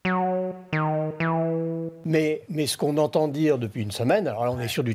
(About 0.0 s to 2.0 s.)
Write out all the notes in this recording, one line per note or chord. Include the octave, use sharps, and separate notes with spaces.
F#3
D#3
E3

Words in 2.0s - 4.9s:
mais, mais ce qu'on entend dire depuis une semaine, alors là on est sur du